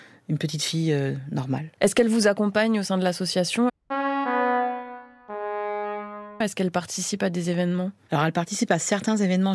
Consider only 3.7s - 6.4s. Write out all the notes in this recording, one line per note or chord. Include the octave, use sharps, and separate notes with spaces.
C#4
B3
G#3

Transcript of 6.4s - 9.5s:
Est-ce qu'elle participe à des événements? Alors elle participe à certains événements.